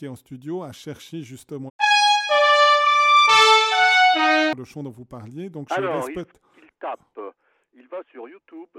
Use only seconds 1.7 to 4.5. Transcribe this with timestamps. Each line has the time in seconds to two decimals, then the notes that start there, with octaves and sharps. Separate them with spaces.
1.81 G#5
2.31 D5
2.84 D6
3.28 A4
3.73 F#5
4.16 D#4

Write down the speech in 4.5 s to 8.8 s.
le chant dont vous parliez, donc je Alors, respecte. il tape, il va sur YouTube,